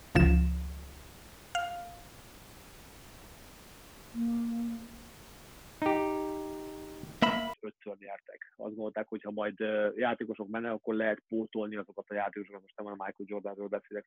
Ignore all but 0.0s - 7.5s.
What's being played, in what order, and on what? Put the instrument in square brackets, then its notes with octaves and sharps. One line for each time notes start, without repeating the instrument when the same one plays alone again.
[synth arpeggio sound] G1 C#2 F3 E7
F5
[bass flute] A#3
[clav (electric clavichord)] D#4 G4
[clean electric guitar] A#3 E5 B5